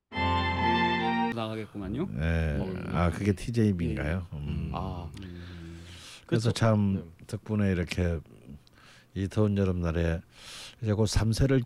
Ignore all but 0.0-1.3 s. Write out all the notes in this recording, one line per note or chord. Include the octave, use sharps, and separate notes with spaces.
F2 C3 G3 C4 A5 C6
C3 F3 A#3 A5 C6
A#3 G5 A#5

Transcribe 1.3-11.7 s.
나가겠구만요. 네. 아 그게 TJB인가요? 음. 아 그래서 그렇죠. 참 네. 덕분에 이렇게 이 더운 여름날에 이제 곧 3세를